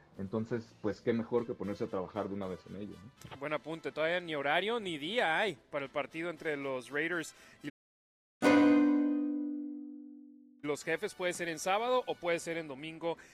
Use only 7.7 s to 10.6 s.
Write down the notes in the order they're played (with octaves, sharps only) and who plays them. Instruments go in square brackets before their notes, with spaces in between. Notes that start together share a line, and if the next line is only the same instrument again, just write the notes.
[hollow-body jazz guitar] B3 D4 D#4 B4 C5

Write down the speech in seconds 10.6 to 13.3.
los jefes. Puede ser en sábado o puede ser en domingo